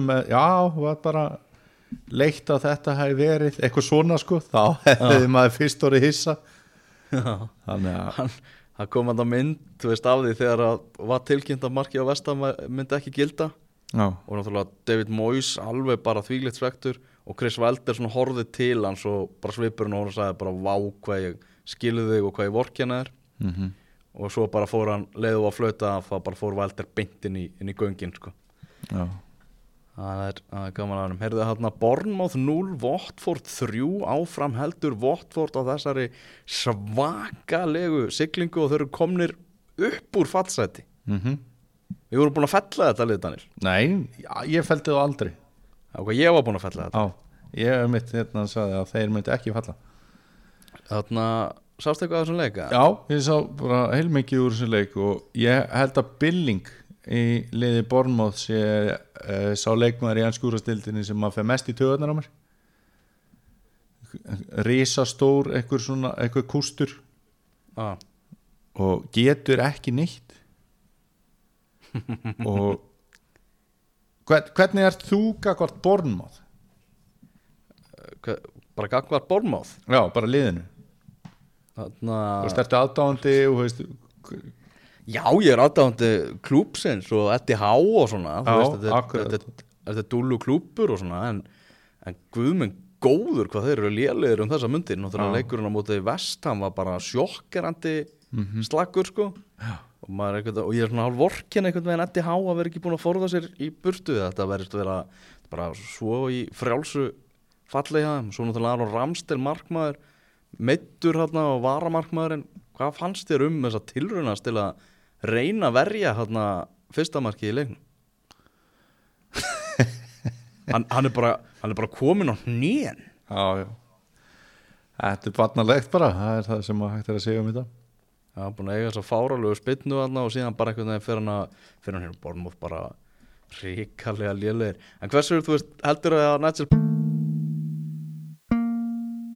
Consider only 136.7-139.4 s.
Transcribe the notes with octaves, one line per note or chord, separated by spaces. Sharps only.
D#3 A3 A#3
A#3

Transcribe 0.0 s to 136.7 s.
með, já, var bara leitt að þetta hefði verið eitthvað svona sko, þá hefði maður fyrst orðið hissa. Já. Þannig að, hann, hann kom hann að mynd þú veist af því þegar að var tilkynnt að markið á vestam myndi ekki gilda. Já, og náttúrulega David Moyes alveg bara þvílitt svektur og Chris Wilder svona horfið til hans og bara svipurinn og hann sagði bara vá hvað ég skilu þig og hvað ég vorkjana þér. Mm og svo bara fór hann leiðu að flöta þá bara fór Wilder beint inn í, í göngin sko. já það er, það gaman að hann heyrðu hann að Bournemouth 0 Watford 3 áfram heldur Watford á þessari svakalegu siglingu og þau eru komnir upp úr fallseti mm við vorum búin að fella þetta lið Danil Nei, já, ég fældi það aldrei. Það var ég var búin að fella þetta. Já, ég mitt hérna að sagði að þeir myndi ekki falla. Þarna sástu eitthvað að þessum leika? Já, ég sá bara heilmikið úr þessu leik og ég held að Billing í liði Bornmoth sé uh, sá leikmaður í ennskúrastildinni sem að fer mest í töðunar á mér. Risastór eitthvað svona, eitthvað kústur. Ah. og getur ekki neitt og hvern, hvernig ert þú gagvart hva- bara gagvar Bournemouth? Já, bara liðinu. Þarna, og sterti aðdáandi og veist, Já, ég er aðdáðandi klúpsins og Há og svona Já, veist, þetta, þetta, þetta er dúlu klúpur og svona en, en guðminn góður hvað þeir eru lélegir um þessa myndir náttúrulega Já. leikurinn á móti vestam var bara sjokkerandi Mhm. slakkur sko. Og, maður er eitthvað, og ég er svona hálf vorkin einhvern veginn. Há að vera ekki búin að forða sér í burtu. Þetta verðist að vera bara svo í frjálsu fallega svo náttúrulega Aron Ramstel markmaður meittur hérna og varamarkmaðurinn. Hvað fannst þér um þessa tilraunast til að reyna að verja hérna fyrsta markið í leiknum hann, hann, er bara, hann er bara komin á hnén já, já þetta er barnalegt bara það er það sem hægt er að segja um þetta Já, búin að eiga þess að fáralegu spynnu þarna og síðan bara einhvern veginn fyrir hann að fyrir hann hérna Bormóð bara ríkalega lélegir. En hversu, þú veist, heldur að Nigel